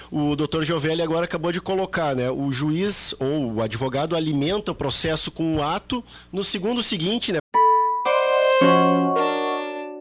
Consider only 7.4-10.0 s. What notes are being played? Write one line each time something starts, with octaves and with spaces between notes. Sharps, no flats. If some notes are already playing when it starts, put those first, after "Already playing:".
A4 B5
C5 D5 D#5 F#5 C6 D6
F3 C#4 F#4 C#5 D#5 F#5 C#6
D4 A#4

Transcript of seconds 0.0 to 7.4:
O Dr. Giovelli agora acabou de colocar, né? O juiz ou o advogado alimenta o processo com o ato, no segundo seguinte, né?